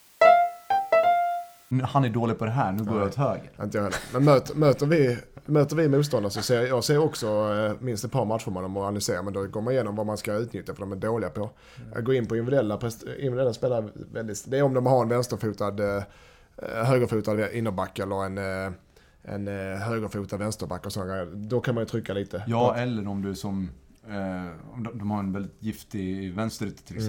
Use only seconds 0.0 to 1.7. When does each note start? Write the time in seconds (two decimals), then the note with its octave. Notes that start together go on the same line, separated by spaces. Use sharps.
0.21 E5
0.25 F5
0.70 G5
0.92 E5
1.03 F5